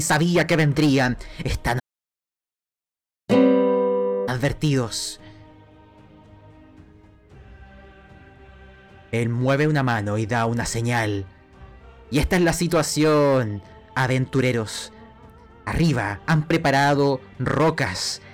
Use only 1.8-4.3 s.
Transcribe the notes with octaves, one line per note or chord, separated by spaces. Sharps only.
G3 B3 C4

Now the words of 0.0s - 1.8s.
y sabía que vendrían. Están